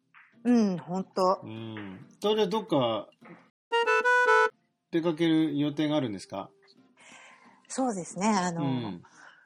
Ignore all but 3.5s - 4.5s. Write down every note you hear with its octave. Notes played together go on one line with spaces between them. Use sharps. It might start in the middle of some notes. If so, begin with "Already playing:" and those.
A#4 A#5
A4 B4 A5
B4
A4 B4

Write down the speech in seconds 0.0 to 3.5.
うん、ほんとう。ん。それどっか